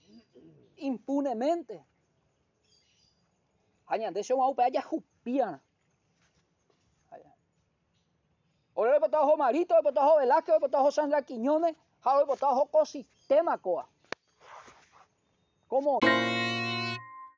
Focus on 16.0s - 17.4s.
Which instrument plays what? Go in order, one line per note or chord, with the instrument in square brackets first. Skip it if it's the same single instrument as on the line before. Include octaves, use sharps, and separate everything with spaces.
[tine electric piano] A#2 F5 [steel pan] C#4 E4 C5 [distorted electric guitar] F#4 [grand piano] C6 A#6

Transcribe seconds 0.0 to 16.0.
impunemente. Añade mau pe ya jupiana. Ahora le botajo Marito, le botajo Velázquez, le botajo Sandra Quiñones, le botajo ecosistema coa. Como